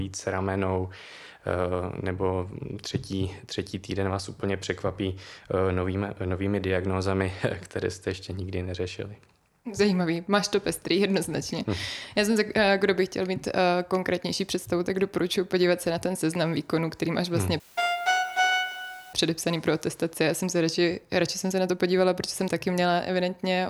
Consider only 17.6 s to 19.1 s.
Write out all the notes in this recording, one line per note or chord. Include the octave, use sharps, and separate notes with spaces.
F5
F#5
F#5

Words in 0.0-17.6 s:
víc ramenou, eh, nebo třetí, třetí týden vás úplně překvapí eh, novými, novými diagnózami, které jste ještě nikdy neřešili. Zajímavý, máš to pestrý jednoznačně. Hm. Já jsem eh, kdo by chtěl mít uh, konkrétnější představu, tak doporučuji podívat se na ten seznam výkonů, který máš vlastně hm.